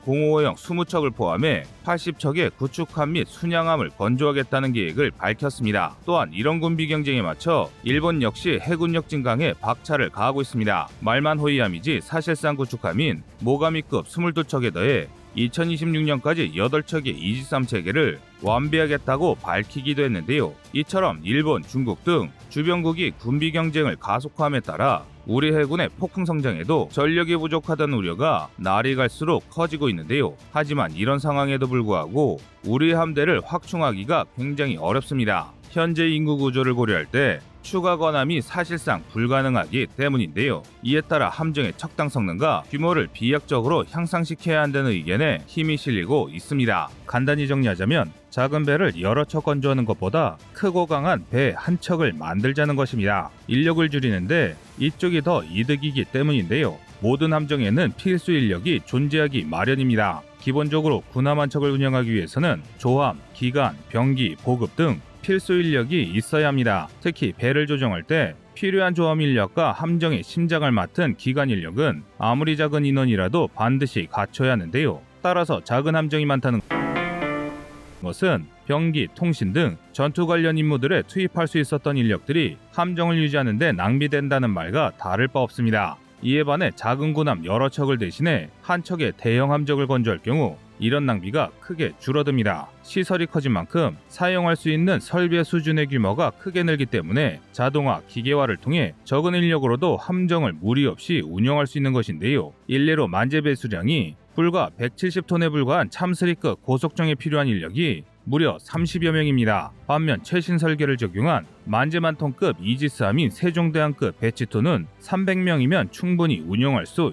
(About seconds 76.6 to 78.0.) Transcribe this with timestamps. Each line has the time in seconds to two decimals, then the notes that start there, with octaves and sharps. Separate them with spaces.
76.71 D2 C#3 E3 C#4
76.96 F3 F4
77.22 D3 D4